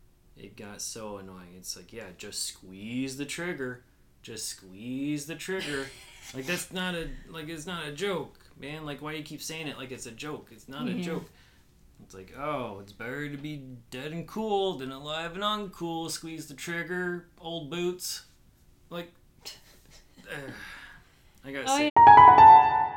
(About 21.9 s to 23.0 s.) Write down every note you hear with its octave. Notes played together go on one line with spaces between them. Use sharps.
A#5
G#5
B5
F#5
A5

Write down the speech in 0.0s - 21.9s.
It got so annoying. It's like, yeah, just squeeze the trigger. Just squeeze the trigger. like that's not a like it's not a joke, man. Like why you keep saying it like it's a joke? It's not a joke. It's like, oh, it's better to be dead and cool than alive and uncool. Squeeze the trigger, old boots. Like, I got Oh sick.